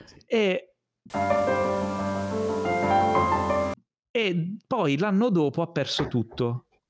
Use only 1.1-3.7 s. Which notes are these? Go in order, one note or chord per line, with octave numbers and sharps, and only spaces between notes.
G2 F5
G2 D5
G3 C5
G3
G2
G2
G2
A3
G2
F3 F5
G2
G5
A3
F2 C6
G3 A5
D5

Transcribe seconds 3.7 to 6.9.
e poi l'anno dopo ha perso tutto